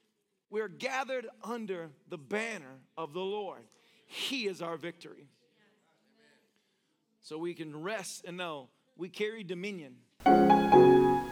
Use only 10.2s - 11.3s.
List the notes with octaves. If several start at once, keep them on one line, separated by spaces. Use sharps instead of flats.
F3 G#3 C#4 F#5
G#5
C#3 F#3 B3 G#5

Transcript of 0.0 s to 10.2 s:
we're gathered under the banner of the Lord. He is our victory. So we can rest and know we carry dominion.